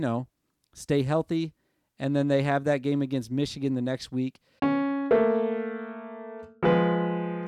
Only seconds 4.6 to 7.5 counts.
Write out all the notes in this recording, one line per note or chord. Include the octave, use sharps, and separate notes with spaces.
C#4
A3 A#3
F3 G#3 B4